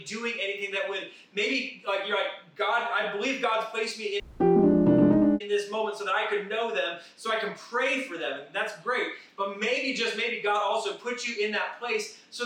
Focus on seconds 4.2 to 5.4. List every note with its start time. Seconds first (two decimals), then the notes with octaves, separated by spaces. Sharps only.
4.40 F3 G4
4.56 G#3
4.63 D4
4.72 F3
4.86 C2 D4
4.98 G#3 D4
5.10 D#4
5.22 D4